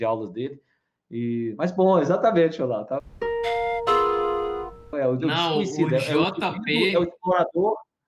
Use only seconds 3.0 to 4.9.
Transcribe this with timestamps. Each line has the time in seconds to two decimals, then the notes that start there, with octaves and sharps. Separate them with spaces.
3.21 A#4
3.44 F5
3.87 B3 F4 G#4 E6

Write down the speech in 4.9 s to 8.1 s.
É o, Não, desconhecido. O é, JP... é o explorador,